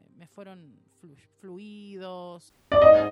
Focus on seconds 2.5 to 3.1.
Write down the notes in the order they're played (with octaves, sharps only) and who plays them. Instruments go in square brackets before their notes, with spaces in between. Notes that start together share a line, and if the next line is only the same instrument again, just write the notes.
[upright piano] D5
[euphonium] G#2 [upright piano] D#5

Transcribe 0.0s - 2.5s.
fueron flu- fluidos,